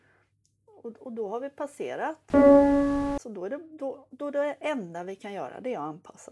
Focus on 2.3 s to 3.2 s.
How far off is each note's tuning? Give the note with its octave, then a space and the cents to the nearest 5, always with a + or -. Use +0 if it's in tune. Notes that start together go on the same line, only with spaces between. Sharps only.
C#4 +30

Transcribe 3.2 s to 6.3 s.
Så då är, det, då, då det enda vi kan göra det är att anpassa